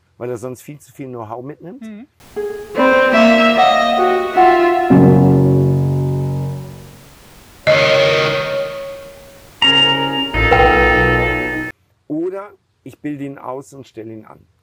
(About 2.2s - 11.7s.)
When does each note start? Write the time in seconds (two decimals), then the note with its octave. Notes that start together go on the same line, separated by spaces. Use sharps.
2.36 G#4
2.76 C4 B4 D5 B5
3.13 A#3 E5
3.57 C#5 D#5 F5 F#5
3.97 F#4 G4 B4
4.36 D#4 F4 E5 F#5 G5
4.90 F#1 C#3 F#4
7.67 C#2 D#3 C#5 D#5
9.62 C2 C#3 C#4 A#4 A#5
10.34 A1 A#3 D#4 F4 A4
10.51 B1 B4 G5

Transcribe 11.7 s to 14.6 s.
Oder ich bilde ihn aus und stelle ihn an.